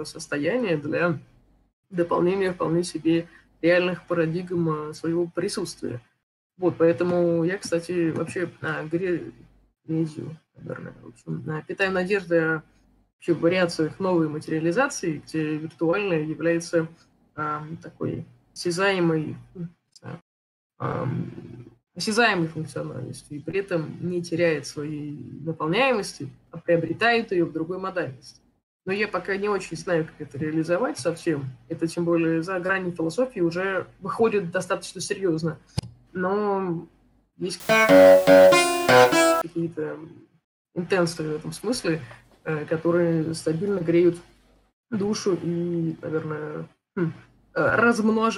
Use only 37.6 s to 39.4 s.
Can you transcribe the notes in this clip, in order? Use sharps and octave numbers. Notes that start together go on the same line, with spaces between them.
A3
F#2
F#2
F4
B2
E4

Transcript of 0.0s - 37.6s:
состояние для дополнения вполне себе реальных парадигм э, своего присутствия. Вот, поэтому я, кстати, вообще на грезию, наверное, в общем, питаю надежды о вообще, вариациях новой материализации, где виртуальное является такой осязаемой, осязаемой функциональностью и при этом не теряет своей наполняемости, а приобретает ее в другой модальности. Но я пока не очень знаю, как это реализовать совсем. Это тем более за грани философии уже выходит достаточно серьезно. Но есть